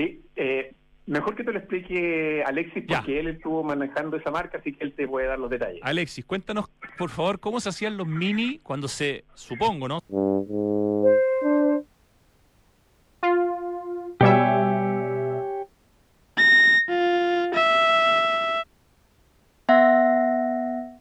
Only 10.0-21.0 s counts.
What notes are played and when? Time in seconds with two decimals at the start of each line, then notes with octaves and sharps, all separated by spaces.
10.12 G2
10.49 G#2
11.02 C5
11.43 D4
13.23 F4
14.21 B2 G3 G4 C#5 E5 G#5
16.37 A#6
16.89 F4
17.54 E5
19.69 B3 E5 F#5 A#6